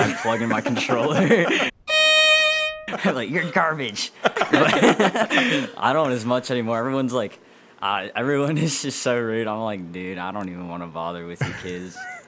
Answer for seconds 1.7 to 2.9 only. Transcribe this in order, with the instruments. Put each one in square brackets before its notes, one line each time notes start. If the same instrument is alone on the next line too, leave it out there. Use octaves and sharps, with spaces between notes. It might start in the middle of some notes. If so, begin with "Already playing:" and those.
[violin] D#5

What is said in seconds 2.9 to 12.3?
like you're garbage. But I don't as much anymore. Everyone's like, uh, everyone is just so rude. I'm like, dude, I don't even want to bother with you kids.